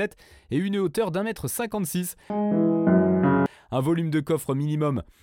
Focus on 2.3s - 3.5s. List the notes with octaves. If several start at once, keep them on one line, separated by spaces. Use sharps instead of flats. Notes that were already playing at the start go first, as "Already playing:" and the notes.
Already playing: G#3
E3
F#2
C#3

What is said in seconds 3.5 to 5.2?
Un volume de coffre minimum